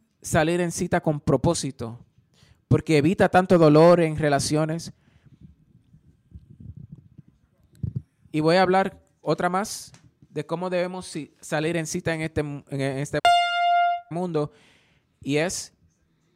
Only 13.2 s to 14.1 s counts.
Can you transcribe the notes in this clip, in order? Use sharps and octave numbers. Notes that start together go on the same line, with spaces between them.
F5